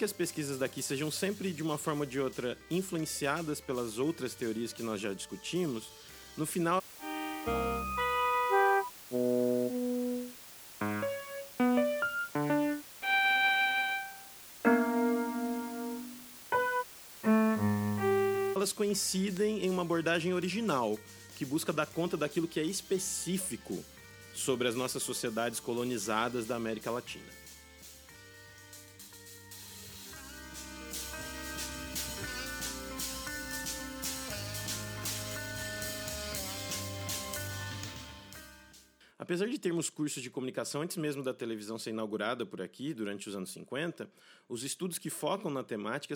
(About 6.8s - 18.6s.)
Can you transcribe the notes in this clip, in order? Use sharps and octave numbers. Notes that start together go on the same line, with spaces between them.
D#4 G4
C2 A#3 D#6
B4 B5
G4
B2
B3
G#2
C#5
B3
D5
F6
D3
D4
G5
A#3 B3 D4
B4
A3
G#2
G4